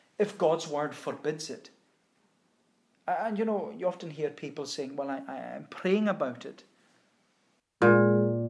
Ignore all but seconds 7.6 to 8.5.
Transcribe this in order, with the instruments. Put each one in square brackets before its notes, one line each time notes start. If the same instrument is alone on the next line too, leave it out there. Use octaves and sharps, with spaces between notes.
[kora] A#2 [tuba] G#3